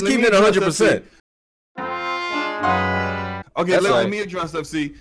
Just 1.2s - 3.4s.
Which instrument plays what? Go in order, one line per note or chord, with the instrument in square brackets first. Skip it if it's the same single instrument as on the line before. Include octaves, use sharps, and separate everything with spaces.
[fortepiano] F2 [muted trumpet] C4 [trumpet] F4
[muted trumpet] G#3 [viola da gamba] D4
[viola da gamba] F#2 B4 [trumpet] D#4 [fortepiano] F5 F#5 C6
[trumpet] G3